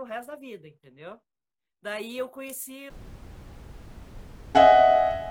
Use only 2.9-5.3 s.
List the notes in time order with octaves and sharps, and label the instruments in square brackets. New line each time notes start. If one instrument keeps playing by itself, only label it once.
[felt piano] D#5 E5 F#5 G#5